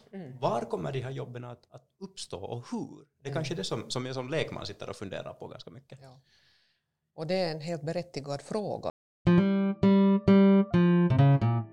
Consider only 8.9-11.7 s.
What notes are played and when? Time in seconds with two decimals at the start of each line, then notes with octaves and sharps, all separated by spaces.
9.27 F3
9.38 G3
9.83 G3
10.28 G3
10.74 F3
11.10 C3
11.19 C#3
11.41 A#2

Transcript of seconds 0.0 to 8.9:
Mm. Var kommer de här jobben att, att uppstå och hur? Det är mm. kanske det som, som jag som lekman sitter och funderar på ganska mycket. Ja. Och det är en helt berättigad fråga.